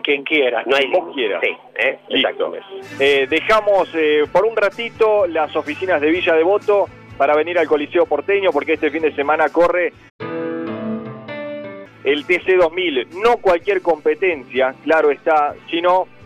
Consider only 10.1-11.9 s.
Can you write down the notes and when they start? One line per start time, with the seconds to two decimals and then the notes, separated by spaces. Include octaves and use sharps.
10.20 D3 E3 B3
10.67 D2 A2 D#5
11.05 C3
11.28 D4
11.64 G3